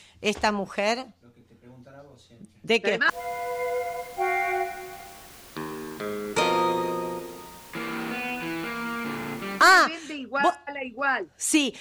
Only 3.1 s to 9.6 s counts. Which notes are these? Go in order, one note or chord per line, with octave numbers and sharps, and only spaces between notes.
B4 F5
F#4 F5 G5
D#2
G#2
F2 B2 F3 A#4 D#5
E3 A#3
B3
E3
A#3
A#2 D3
G3